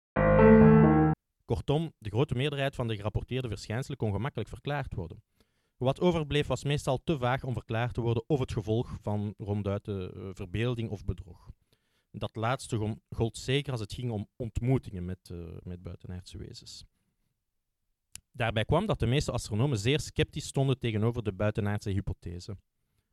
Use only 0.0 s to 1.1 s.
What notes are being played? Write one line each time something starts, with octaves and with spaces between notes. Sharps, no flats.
G#1
A3
D#2
D#3